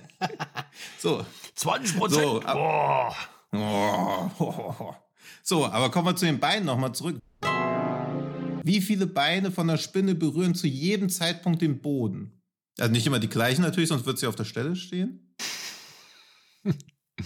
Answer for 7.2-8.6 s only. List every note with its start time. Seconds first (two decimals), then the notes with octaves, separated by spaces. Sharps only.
7.43 B2 D3 F3 C4 G#4 E5 C6